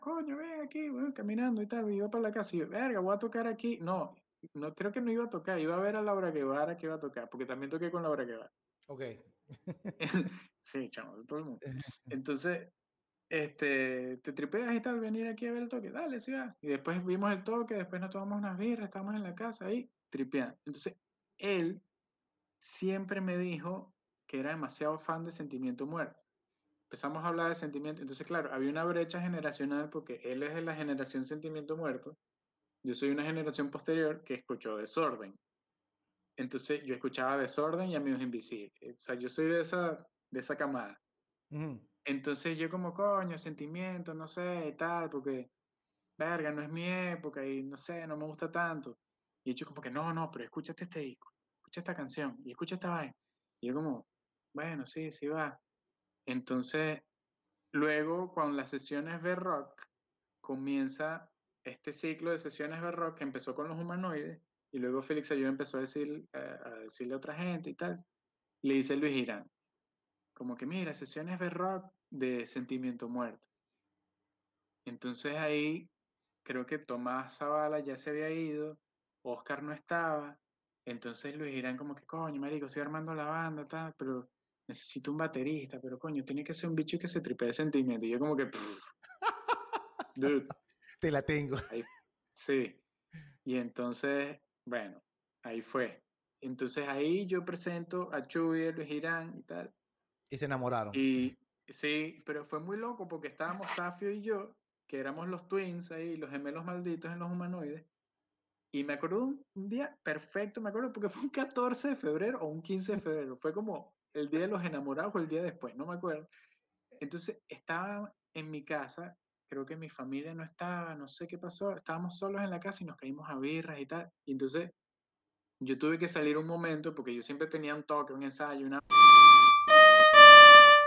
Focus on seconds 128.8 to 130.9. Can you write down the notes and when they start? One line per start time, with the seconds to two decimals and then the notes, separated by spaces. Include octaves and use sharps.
128.93 D6
129.70 D#5
130.15 D5